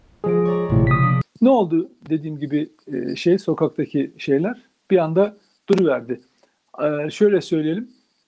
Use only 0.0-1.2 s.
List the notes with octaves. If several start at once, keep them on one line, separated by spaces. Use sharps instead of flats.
F3 G#3 G#4 A#6 D7
C#5 D5 A#5
G#1 A2 C3 F3
C#3 D#6 B6
A#3 D4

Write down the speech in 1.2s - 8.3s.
ne oldu dediğim gibi e, şey sokaktaki şeyler bir anda duruverdi. E, şöyle söyleyelim.